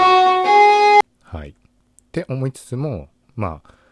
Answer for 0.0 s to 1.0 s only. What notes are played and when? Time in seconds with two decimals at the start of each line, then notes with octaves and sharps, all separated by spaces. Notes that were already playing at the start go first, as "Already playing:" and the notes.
Already playing: F#4
0.45 G#4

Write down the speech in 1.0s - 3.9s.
はい。って思いつつも、まあ、